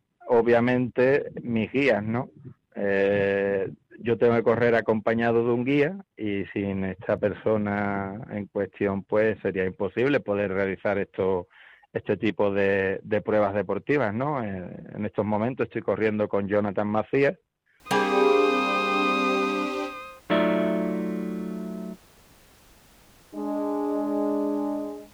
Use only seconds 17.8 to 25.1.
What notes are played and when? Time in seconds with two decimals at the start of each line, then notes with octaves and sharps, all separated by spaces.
17.91 G3 A#3 C4 D4 G4 G#4 C5 D#6
20.30 F#3 A3 D#4 F4 D5 E5
23.34 G#3 D4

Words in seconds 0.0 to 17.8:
obviamente, mis guías, ¿no? Eh, yo tengo que correr acompañado de un guía y sin esta persona en cuestión, pues sería imposible poder realizar esto, este tipo de, de pruebas deportivas, ¿no? En estos momentos estoy corriendo con Jonathan Macías,